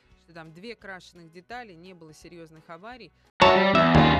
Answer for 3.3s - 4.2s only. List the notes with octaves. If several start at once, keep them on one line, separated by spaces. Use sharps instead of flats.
F#3 F#4 C#5 E5 A5 A#5
G3
E2 E5
D#2 C#3 G3 F4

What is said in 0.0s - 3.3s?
что там две крашеных детали, не было серьезных аварий,